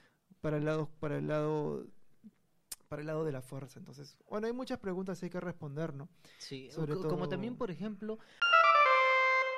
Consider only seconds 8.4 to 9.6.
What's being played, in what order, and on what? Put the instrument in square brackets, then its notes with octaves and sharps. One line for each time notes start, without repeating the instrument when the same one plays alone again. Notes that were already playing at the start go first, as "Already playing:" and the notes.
[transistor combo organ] F6
E5
D6
D5
C5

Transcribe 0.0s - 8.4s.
para el lado, para el lado, para el lado de la fuerza. Entonces, bueno, hay muchas preguntas que hay que responder, ¿no? Sí, Sobre como todo- también, por ejemplo,